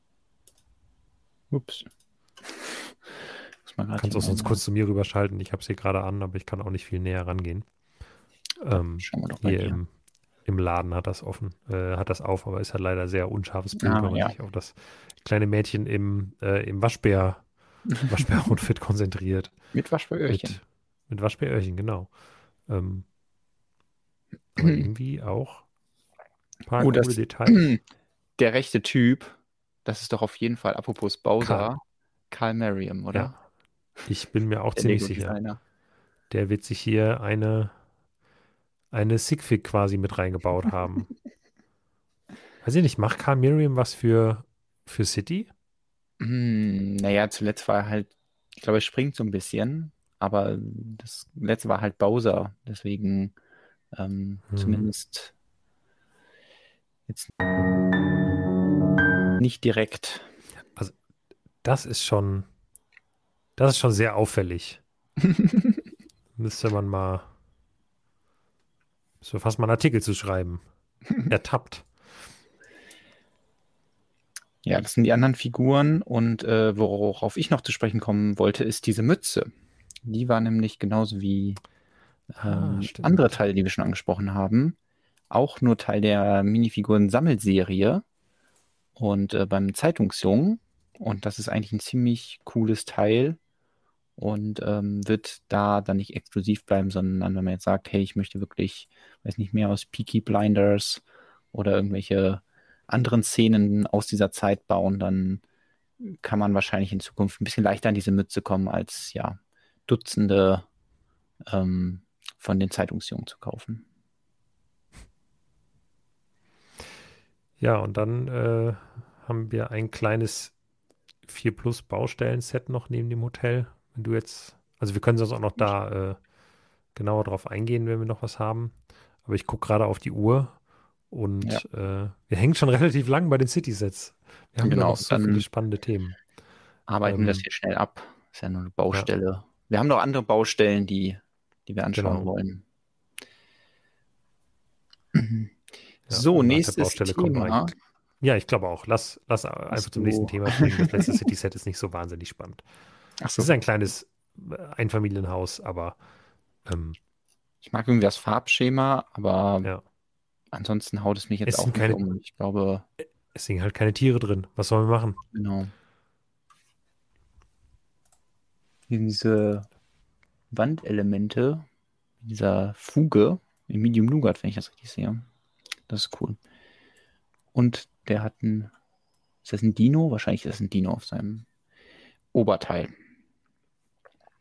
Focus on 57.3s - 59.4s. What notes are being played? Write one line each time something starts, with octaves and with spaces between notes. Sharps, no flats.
F#2 A#6
F#2
F#3
D3 A6
F#2
F#2
F#3
D3
F#2
F#2 G6
F#3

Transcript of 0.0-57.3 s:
Ups. Man Kannst auch sonst kurz zu mir rüberschalten. Ich habe es hier gerade an, aber ich kann auch nicht viel näher rangehen. Ähm, Schauen wir doch mal hier dir. im, im Laden hat das offen, äh, hat das auf, aber ist halt leider sehr unscharfes Bild, ah, wenn man ja. sich auf das kleine Mädchen im, äh, im Waschbär, Waschbär-Outfit konzentriert. Mit Waschbäröhrchen. Mit, mit Waschbäröhrchen, genau. Ähm, irgendwie auch ein paar oh, coole das, Details. Der rechte Typ, das ist doch auf jeden Fall, apropos Bowser, Karl, Karl Merriam, oder? Ja. Ich bin mir auch ziemlich sicher. Der wird sich hier eine, eine Sigfig quasi mit reingebaut haben. Weiß ich nicht, macht Karl Merriam was für, für City? Hm, naja, zuletzt war er halt, ich glaube, er springt so ein bisschen, aber das letzte war halt Bowser, deswegen ähm, hm. zumindest jetzt